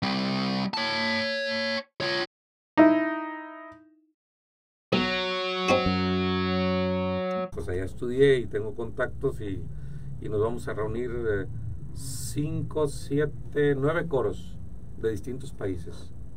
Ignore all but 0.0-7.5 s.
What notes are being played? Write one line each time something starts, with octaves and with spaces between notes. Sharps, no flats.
G3 C4
C#5 A5
F4 C#5
D#4 E4
B1 F#3
C4 D#4 F#4
F#2